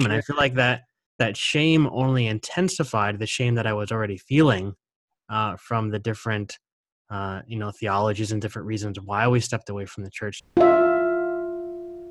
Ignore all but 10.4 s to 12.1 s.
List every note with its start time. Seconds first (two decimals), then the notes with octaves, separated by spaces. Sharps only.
10.57 F4 E5